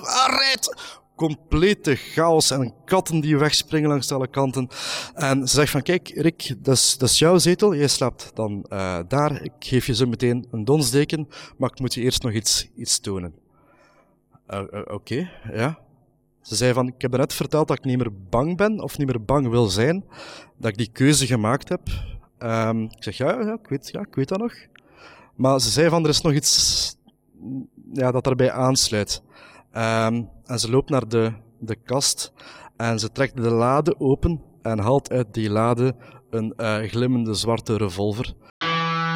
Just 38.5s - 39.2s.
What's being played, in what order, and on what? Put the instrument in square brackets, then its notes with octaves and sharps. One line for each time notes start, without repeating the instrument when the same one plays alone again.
[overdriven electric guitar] E3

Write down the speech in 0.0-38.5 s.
Arrête! Complete chaos en katten die wegspringen langs alle kanten. En ze zegt van, kijk Rick, dat is, dat is jouw zetel, jij slaapt dan uh, daar, ik geef je zo meteen een donsdeken, maar ik moet je eerst nog iets, iets tonen. Uh, uh, Oké, ja. Ze zei van, ik heb net verteld dat ik niet meer bang ben, of niet meer bang wil zijn, dat ik die keuze gemaakt heb. Um, ik zeg, ja, ja, ik weet, ja, ik weet dat nog. Maar ze zei van, er is nog iets ja, dat daarbij aansluit. Um, en ze loopt naar de, de kast en ze trekt de lade open en haalt uit die lade een uh, glimmende zwarte revolver